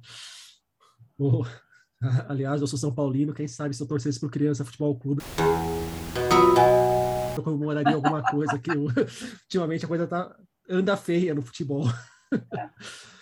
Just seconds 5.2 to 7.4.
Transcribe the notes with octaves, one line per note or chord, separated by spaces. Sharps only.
E2
B2
F#3 B3 F4 E5 D#6
B2 D#5 F#5 G#5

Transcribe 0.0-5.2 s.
oh, aliás, eu sou São Paulino, quem sabe se eu torcesse para o Criança Futebol Clube